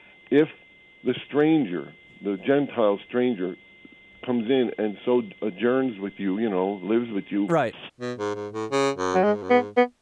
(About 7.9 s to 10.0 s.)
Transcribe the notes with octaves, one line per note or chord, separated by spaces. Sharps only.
B2
G#2
G#2
A2
C#3
F#2
F#3
G#2 G#3
F#2
G#2 B3
B3